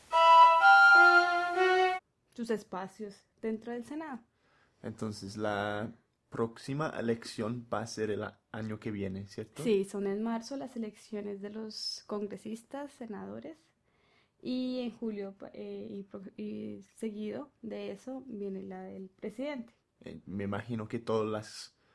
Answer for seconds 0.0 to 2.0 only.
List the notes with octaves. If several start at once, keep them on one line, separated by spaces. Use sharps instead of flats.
E5 B5
G5 F6
F4
F#4 F#5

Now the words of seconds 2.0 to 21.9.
sus espacios dentro del Senado. Entonces, la próxima elección va a ser el año que viene, ¿cierto? Sí, son en marzo las elecciones de los congresistas, senadores, y en julio eh, y, seguido de eso viene la del presidente. Eh, me imagino que todas las,